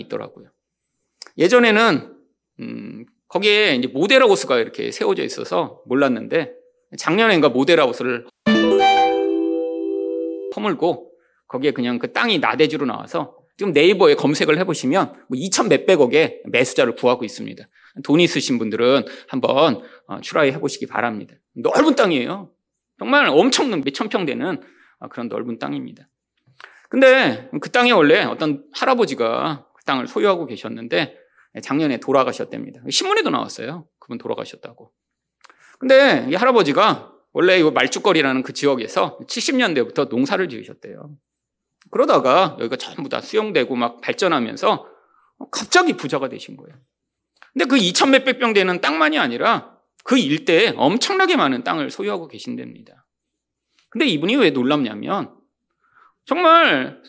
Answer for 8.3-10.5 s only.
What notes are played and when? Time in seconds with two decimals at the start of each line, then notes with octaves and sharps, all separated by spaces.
8.47 A3 D5
8.55 E4
8.63 B4
8.71 G4
8.79 G5